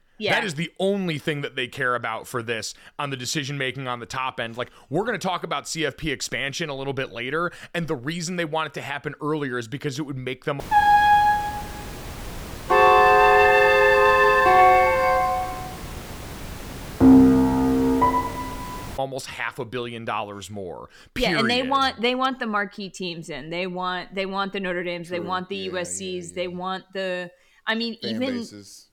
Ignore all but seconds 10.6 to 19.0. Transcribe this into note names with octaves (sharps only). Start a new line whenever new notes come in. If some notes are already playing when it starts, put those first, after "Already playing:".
G#5
F#4 G#4 C5 A5
F#4 F#5
C2
B5